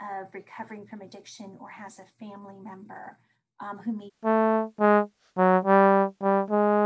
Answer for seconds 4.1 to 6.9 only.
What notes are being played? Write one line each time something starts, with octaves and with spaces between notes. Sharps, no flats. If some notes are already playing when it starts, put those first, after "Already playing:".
A3
G#3
F#3
G3
G3
G#3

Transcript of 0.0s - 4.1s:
of recovering from addiction or has a family member um, who may